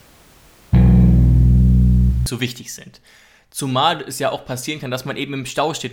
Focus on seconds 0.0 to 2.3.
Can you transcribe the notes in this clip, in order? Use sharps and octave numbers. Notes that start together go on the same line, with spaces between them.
B1 E3 F#3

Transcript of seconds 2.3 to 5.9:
so wichtig sind. Zumal es ja auch passieren kann, dass man eben im Stau steht.